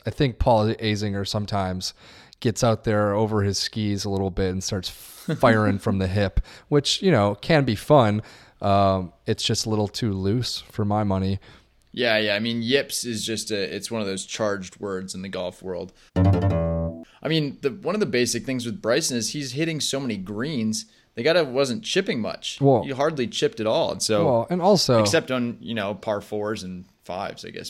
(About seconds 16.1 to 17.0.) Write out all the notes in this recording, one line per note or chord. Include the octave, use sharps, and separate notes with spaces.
F#2
G2
F2
G2
E2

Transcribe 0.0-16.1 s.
I think Paul Azinger sometimes gets out there over his skis a little bit and starts firing from the hip, which, you know, can be fun. Um, it's just a little too loose for my money. Yeah, yeah. I mean, yips is just a it's one of those charged words in the golf world.